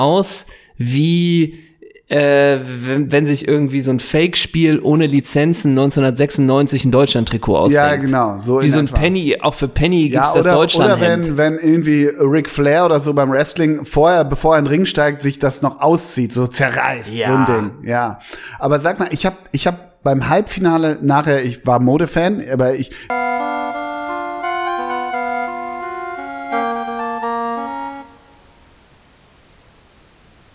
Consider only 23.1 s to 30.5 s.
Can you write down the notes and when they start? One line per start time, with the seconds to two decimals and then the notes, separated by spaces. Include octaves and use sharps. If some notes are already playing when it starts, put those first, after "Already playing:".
Already playing: B3 F5
23.39 D4
23.74 D4
24.08 F4
24.43 F4 F#5
24.66 G5
24.78 B3
24.89 F#5
25.12 B3 F5
25.47 F4
25.82 F#4
26.17 C#4
26.52 A#3 G5
26.75 G5
26.87 A#3
26.99 A5
27.22 A#3 A#5
27.57 C#4